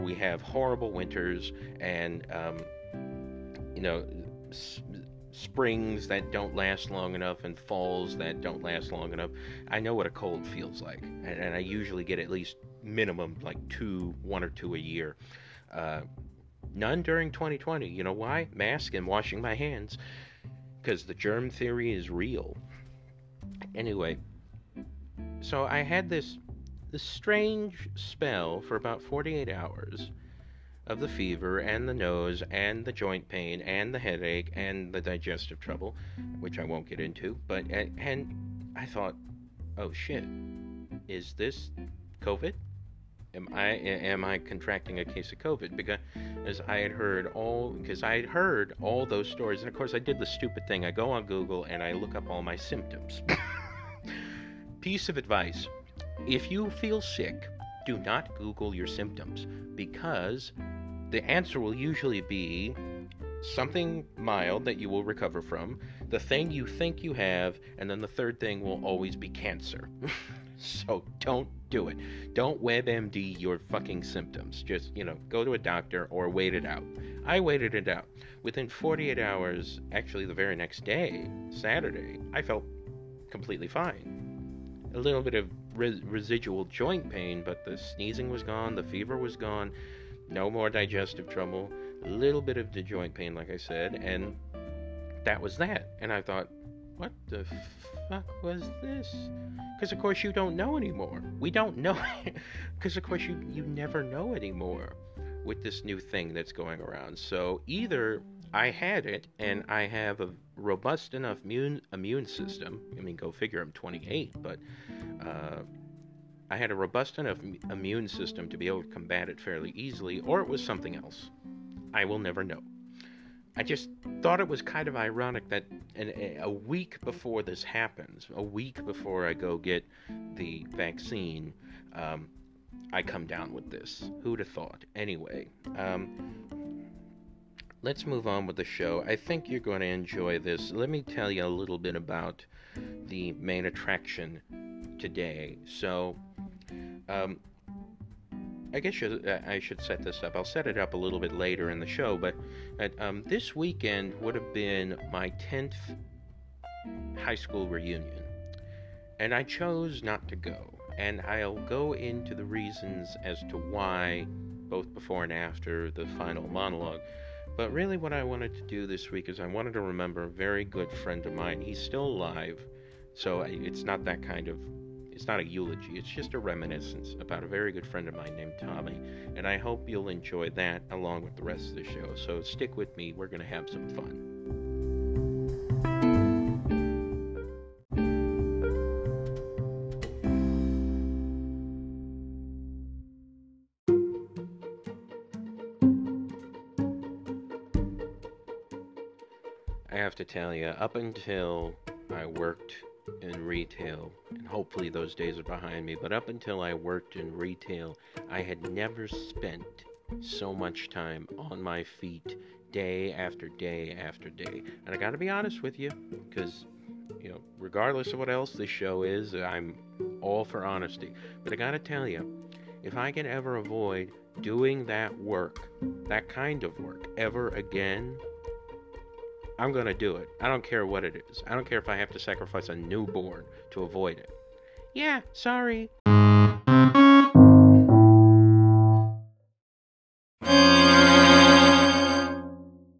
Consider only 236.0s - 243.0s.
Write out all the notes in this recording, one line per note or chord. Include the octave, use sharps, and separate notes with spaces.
G#2
C3
C#4
G#1
A2
F2 F3 C#4 G6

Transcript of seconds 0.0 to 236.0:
we have horrible winters and um, you know springs that don't last long enough and falls that don't last long enough. I know what a cold feels like, and, and I usually get at least minimum like two, one or two a year. Uh, none during 2020. You know why? Mask and washing my hands, because the germ theory is real. Anyway, so I had this this strange spell for about 48 hours of the fever and the nose and the joint pain and the headache and the digestive trouble, which I won't get into. But and, and I thought, oh shit, is this COVID? Am I am I contracting a case of COVID? Because I had heard all because I had heard all those stories, and of course I did the stupid thing. I go on Google and I look up all my symptoms. Piece of advice: If you feel sick, do not Google your symptoms because the answer will usually be something mild that you will recover from, the thing you think you have, and then the third thing will always be cancer. so don't do it. Don't WebMD your fucking symptoms. Just, you know, go to a doctor or wait it out. I waited it out. Within 48 hours, actually the very next day, Saturday, I felt completely fine. A little bit of res- residual joint pain, but the sneezing was gone, the fever was gone no more digestive trouble, a little bit of the joint pain, like I said, and that was that. And I thought, what the fuck was this? Because of course you don't know anymore. We don't know, because of course you you never know anymore with this new thing that's going around. So either I had it and I have a robust enough immune immune system. I mean, go figure. I'm 28, but. Uh, I had a robust enough immune system to be able to combat it fairly easily, or it was something else. I will never know. I just thought it was kind of ironic that a week before this happens, a week before I go get the vaccine, um, I come down with this. Who'd have thought? Anyway, um, let's move on with the show. I think you're going to enjoy this. Let me tell you a little bit about the main attraction today. So, um, I guess I should set this up. I'll set it up a little bit later in the show, but um, this weekend would have been my 10th high school reunion. And I chose not to go. And I'll go into the reasons as to why, both before and after the final monologue. But really, what I wanted to do this week is I wanted to remember a very good friend of mine. He's still alive, so it's not that kind of it's not a eulogy, it's just a reminiscence about a very good friend of mine named Tommy. And I hope you'll enjoy that along with the rest of the show. So stick with me, we're going to have some fun. I have to tell you, up until I worked in retail, and hopefully those days are behind me. But up until I worked in retail, I had never spent so much time on my feet day after day after day. And I got to be honest with you, because, you know, regardless of what else this show is, I'm all for honesty. But I got to tell you, if I can ever avoid doing that work, that kind of work, ever again, I'm going to do it. I don't care what it is. I don't care if I have to sacrifice a newborn to avoid it. Yeah, sorry.